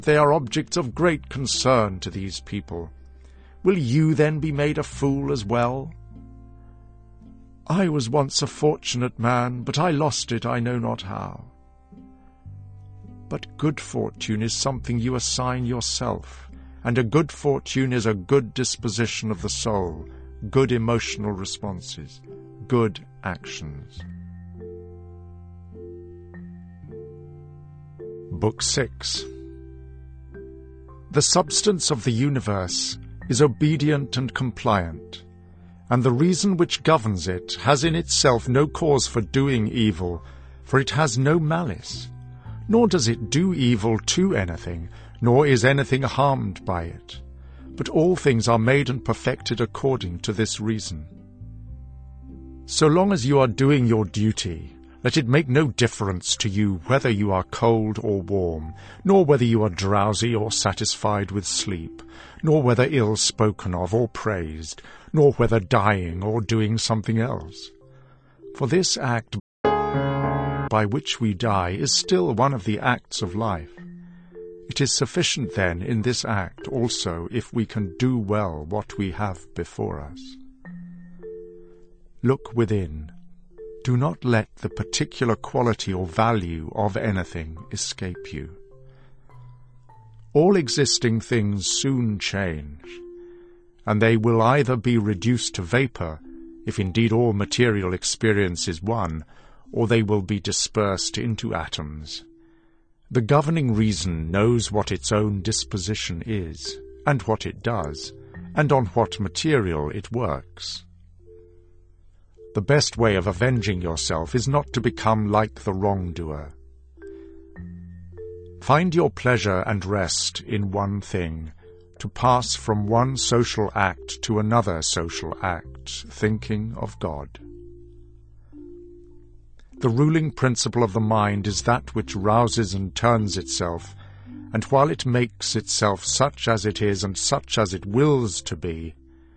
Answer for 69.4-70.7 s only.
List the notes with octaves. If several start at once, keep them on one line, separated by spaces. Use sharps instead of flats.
D2 G#4
C#3
D2